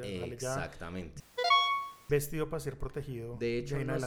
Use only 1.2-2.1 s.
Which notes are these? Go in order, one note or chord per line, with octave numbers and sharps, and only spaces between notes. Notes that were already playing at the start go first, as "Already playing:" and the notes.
B4
F5
C#6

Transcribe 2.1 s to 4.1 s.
vestido para ser protegido. De hecho,